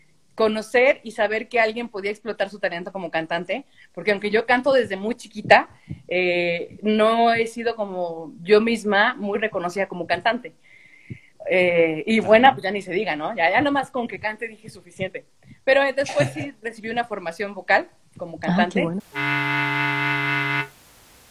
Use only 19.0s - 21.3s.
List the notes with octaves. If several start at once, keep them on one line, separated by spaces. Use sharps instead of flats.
C#3 D4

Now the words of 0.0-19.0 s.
conocer y saber que alguien podía explotar su talento como cantante, porque aunque yo canto desde muy chiquita, eh, no he sido como yo misma muy reconocida como cantante. Eh, y buena, pues ya ni se diga, ¿no? Ya, ya nomás con que cante dije suficiente. Pero después sí recibí una formación vocal como ah, cantante.